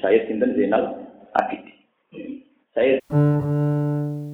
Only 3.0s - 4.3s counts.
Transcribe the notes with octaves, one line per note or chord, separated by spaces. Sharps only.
D3
D3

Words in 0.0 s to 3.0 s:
saya Sinten Zainal Abidin. Saya